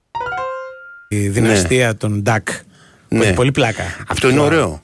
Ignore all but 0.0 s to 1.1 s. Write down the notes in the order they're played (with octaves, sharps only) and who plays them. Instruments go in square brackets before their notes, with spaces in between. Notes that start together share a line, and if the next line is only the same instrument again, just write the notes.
[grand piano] A#5
B4
F6
F#5
C5